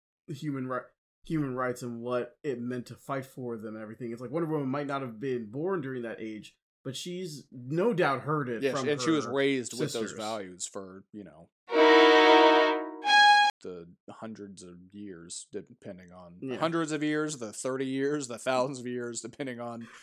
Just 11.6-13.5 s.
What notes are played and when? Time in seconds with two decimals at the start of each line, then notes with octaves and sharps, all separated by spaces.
11.74 D#4 E4 F#4 A#4
13.06 G#5